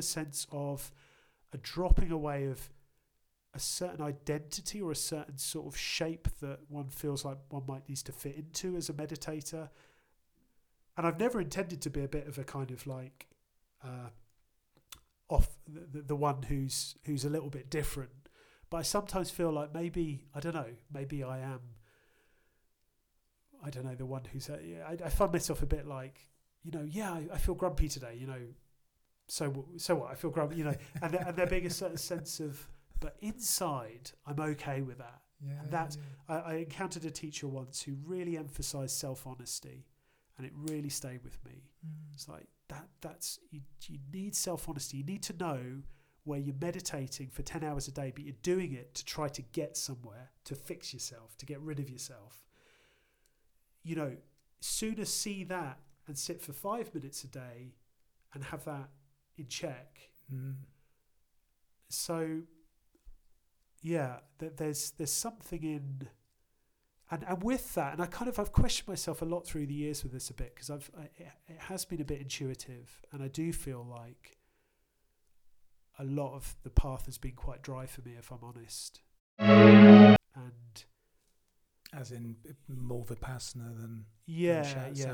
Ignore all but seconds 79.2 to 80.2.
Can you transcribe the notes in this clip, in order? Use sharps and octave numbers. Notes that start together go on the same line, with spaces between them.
A2 G#3 C#5 E5
D#5 F#5